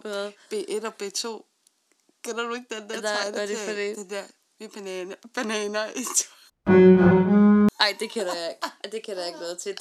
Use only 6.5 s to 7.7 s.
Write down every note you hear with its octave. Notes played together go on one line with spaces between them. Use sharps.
F#3
F#3
G#3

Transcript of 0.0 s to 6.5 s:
Hvad? B1 og B2. Kender du ikke den der Nej, tegne hvad er det for det? Det der, vi er bananer, bananer i to.